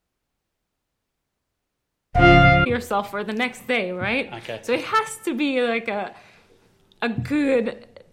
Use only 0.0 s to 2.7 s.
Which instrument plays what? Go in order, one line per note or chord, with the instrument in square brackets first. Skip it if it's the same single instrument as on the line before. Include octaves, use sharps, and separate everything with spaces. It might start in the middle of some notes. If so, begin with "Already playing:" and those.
[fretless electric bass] D1 C#3 [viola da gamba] F3 [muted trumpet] F5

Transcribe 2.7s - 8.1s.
yourself for the next day, right? Okay. So it has to be like a a good